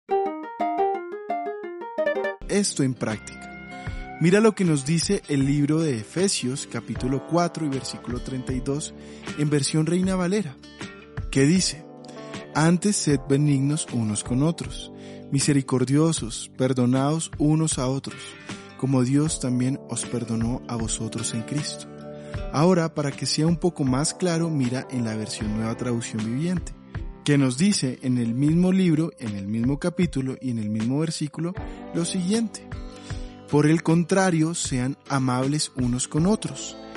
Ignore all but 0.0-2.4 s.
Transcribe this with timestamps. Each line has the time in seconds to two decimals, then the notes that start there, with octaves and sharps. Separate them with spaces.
0.09 G4 A#4
0.26 D#4
0.43 A#4
0.60 D#4 F5
0.78 G4 A#4
0.94 F4
1.12 G#4
1.29 D4 F5
1.46 G#4
1.63 F4
1.81 A#4
1.98 D#4 D#5
2.06 D5
2.15 G4 C5
2.19 A#4
2.24 D5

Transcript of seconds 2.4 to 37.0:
esto en práctica. Mira lo que nos dice el libro de Efesios capítulo 4 y versículo 32 en versión Reina Valera, que dice, antes sed benignos unos con otros misericordiosos, perdonados unos a otros, como Dios también os perdonó a vosotros en Cristo. Ahora, para que sea un poco más claro, mira en la versión nueva traducción viviente, que nos dice en el mismo libro, en el mismo capítulo y en el mismo versículo lo siguiente. Por el contrario, sean amables unos con otros,